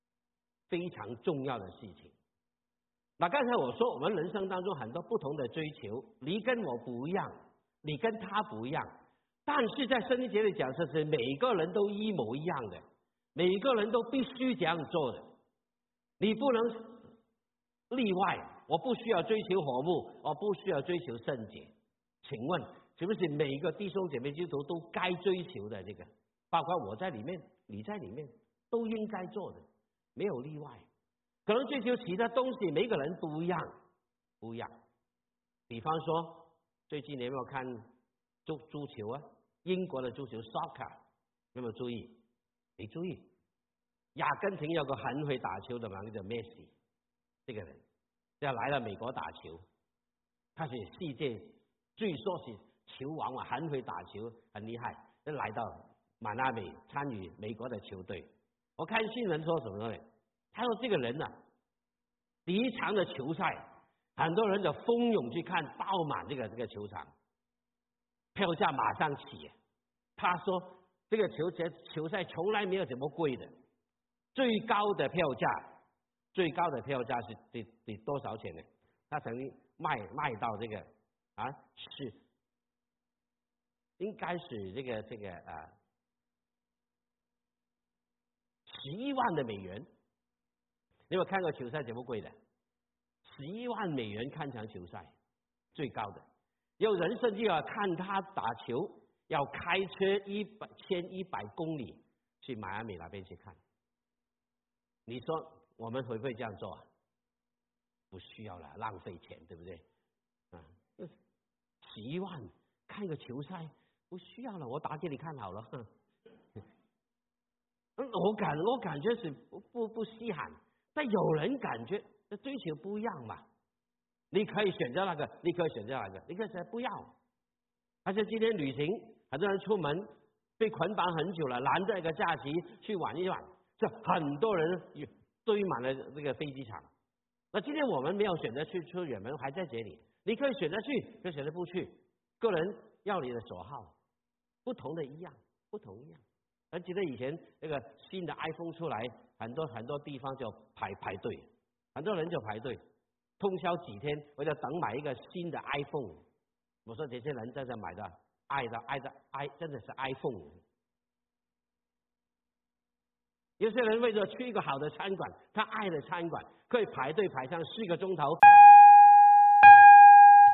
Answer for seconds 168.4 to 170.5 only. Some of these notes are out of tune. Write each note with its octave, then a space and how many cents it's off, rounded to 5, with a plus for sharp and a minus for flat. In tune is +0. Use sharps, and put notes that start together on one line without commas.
G#5 -20
G#5 -30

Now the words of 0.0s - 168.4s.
非常重要的事情。那刚才我说，我们人生当中很多不同的追求，你跟我不一样，你跟他不一样，但是在圣经节里讲，说是每个人都一模一样的，每个人都必须这样做的，你不能例外。我不需要追求和睦，我不需要追求圣洁。请问，是不是每一个弟兄姐妹基督徒都该追求的这个？包括我在里面，你在里面，都应该做的，没有例外。可能追求其他东西，每个人不一样，不一样。比方说，最近你有没有看足足球啊？英国的足球 soccer 有没有注意？没注意。阿根廷有个很会打球的嘛，叫 Messi，这个人要来了美国打球，他是世界最说是球王嘛，很会打球，很厉害，就来到。马纳美参与美国的球队，我看新闻说什么呢？他说这个人呢，第一场的球赛，很多人就蜂拥去看，爆满这个这个球场，票价马上起。他说这个球赛球赛从来没有这么贵的，最高的票价，最高的票价是得得多少钱呢？他曾经卖卖到这个啊是，应该是这个这个啊。十一万的美元，你有看过球赛怎么贵的？十一万美元看场球赛，最高的。有人甚至要看他打球，要开车一百千一百公里去迈阿密那边去看。你说我们会不会这样做啊？不需要了，浪费钱，对不对？啊，十万看个球赛，不需要了，我打给你看好了。嗯我感我感觉是不不不稀罕，但有人感觉那追求不一样嘛？你可以选择那个，你可以选择那个，你可以选择不要。而且今天旅行，很多人出门被捆绑很久了，难得一个假期去玩一玩，这很多人堆满了这个飞机场。那今天我们没有选择去出远门，还在这里，你可以选择去，可以选择不去，个人要你的所好，不同的一样，不同一样。还记得以前那个 新的 iPhone 出来，很多很多地方就排排队，很多人就排队，通宵几天，为了等买一个新的 iPhone。我说这些人真的买的 爱的爱的爱，真的是 iPhone。有些人为了去一个好的餐馆，他爱的餐馆可以排队排上四个钟头